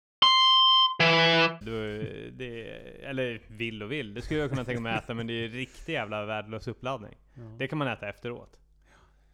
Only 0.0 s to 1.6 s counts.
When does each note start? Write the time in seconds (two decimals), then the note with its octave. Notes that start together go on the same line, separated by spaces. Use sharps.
0.23 C6
1.00 E3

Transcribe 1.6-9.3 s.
Du, det, eller vill och vill, det skulle jag kunna tänka mig att äta men det är riktig jävla värdelös uppladdning. Ja. Det kan man äta efteråt.